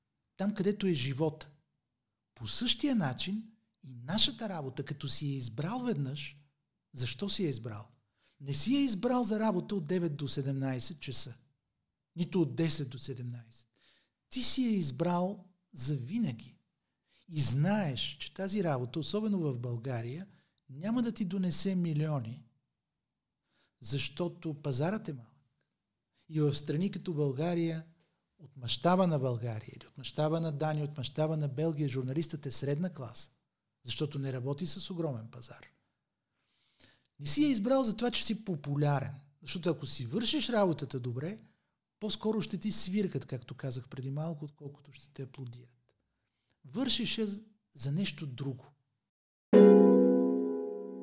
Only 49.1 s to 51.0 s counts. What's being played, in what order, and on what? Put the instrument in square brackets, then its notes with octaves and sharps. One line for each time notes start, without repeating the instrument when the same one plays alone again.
[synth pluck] G3 A#3 C4 F4 G#4 B4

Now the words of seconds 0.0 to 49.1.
Там, където е живота. По същия начин и нашата работа, като си е избрал веднъж, защо си е избрал? Не си е избрал за работа от 9 до 17 часа. Нито от 10 до 17. Ти си е избрал за винаги. И знаеш, че тази работа, особено в България, няма да ти донесе милиони, защото пазарът е малък. И в страни като България, от мащаба на България или от мащаба на Дания, от мащаба на Белгия, журналистът е средна класа, защото не работи с огромен пазар. Не си е избрал за това, че си популярен. Защото ако си вършиш работата добре, по-скоро ще ти свиркат, както казах преди малко, отколкото ще те аплодират. Вършиш я за нещо друго.